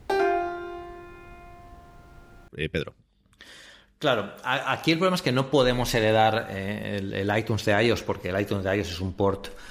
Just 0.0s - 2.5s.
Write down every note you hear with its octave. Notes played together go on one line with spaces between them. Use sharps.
G4
F4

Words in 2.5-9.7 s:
Eh, Pedro. Claro, aquí el problema es que no podemos heredar eh, el, iTunes de iOS porque el iTunes de iOS es un port